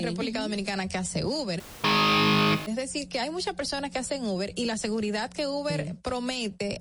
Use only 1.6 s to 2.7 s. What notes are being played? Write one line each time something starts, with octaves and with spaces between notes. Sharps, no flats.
D#3 G#3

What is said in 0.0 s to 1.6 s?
República Dominicana que hace Uber.